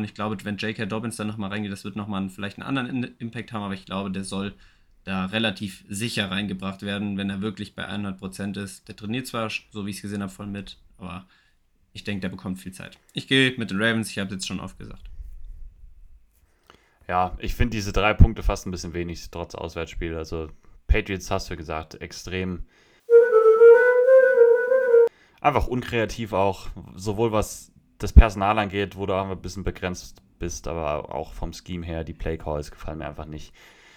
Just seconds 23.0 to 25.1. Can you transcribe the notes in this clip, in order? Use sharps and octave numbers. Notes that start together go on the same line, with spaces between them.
A#4
B4
A4
A4
A#4
B4
C5
B4
A#4
A#4
B4
C5
B4
A#4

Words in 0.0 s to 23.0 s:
Und ich glaube, wenn J.K. Dobbins da nochmal reingeht, das wird nochmal vielleicht einen anderen Impact haben, aber ich glaube, der soll da relativ sicher reingebracht werden, wenn er wirklich bei 100% ist. Der trainiert zwar, so wie ich es gesehen habe, voll mit, aber ich denke, der bekommt viel Zeit. Ich gehe mit den Ravens, ich habe es jetzt schon oft gesagt. Ja, ich finde diese drei Punkte fast ein bisschen wenig, trotz Auswärtsspiel. Also Patriots hast du gesagt, extrem